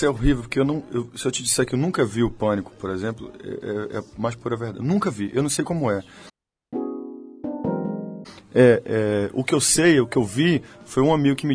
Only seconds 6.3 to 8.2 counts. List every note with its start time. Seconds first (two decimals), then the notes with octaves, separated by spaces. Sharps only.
6.73 B3 C#4 E4 F#4 G#4
7.44 B3 C4 D4 D#4
7.64 E3 F#3 G#3 C4 A#4 B4
7.85 G#3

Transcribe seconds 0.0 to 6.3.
ser horrível, porque eu não. eu- se eu te disser que eu nunca vi o Pânico, por exemplo, é, é, é mais pura verdade. Nunca vi, eu não sei como é.